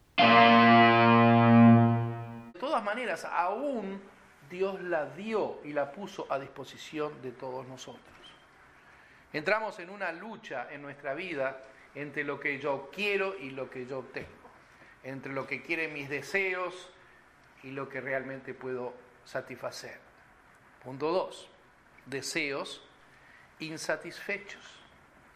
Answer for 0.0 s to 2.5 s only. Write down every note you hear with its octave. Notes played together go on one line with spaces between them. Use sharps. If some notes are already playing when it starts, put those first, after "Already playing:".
A#2 F4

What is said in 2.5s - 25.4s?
todas maneras aún Dios la dio y la puso a disposición de todos nosotros. Entramos en una lucha en nuestra vida entre lo que yo quiero y lo que yo tengo, entre lo que quieren mis deseos y lo que realmente puedo satisfacer. Punto 2. Deseos insatisfechos.